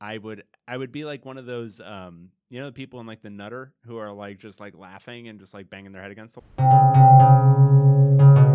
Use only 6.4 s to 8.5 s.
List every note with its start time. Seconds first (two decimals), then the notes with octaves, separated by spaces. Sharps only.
6.58 C3
6.71 C#3
6.94 C3
7.19 C#3
8.19 C#3
8.36 B2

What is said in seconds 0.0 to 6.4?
I would. I would be like one of those, um, you know, the people in like the Nutter who are like just like laughing and just like banging their head against the